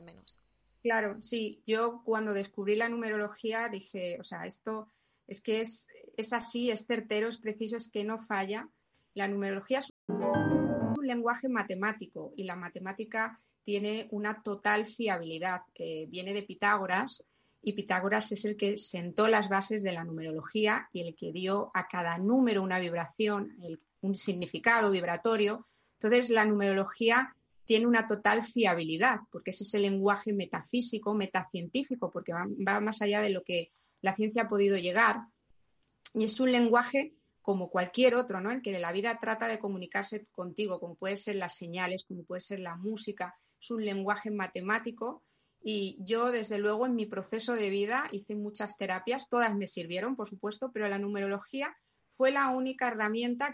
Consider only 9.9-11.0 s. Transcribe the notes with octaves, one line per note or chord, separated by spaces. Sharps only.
G#3 A#3 G4
A4 B4 D5 G#5 B5
A1 D#3 G4 G6
F#2 A2 C4 D#4
E2 A#2
A2 A3 A#3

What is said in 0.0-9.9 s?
menos. Claro, sí. Yo cuando descubrí la numerología dije, o sea, esto es que es, es así, es certero, es preciso, es que no falla. La numerología es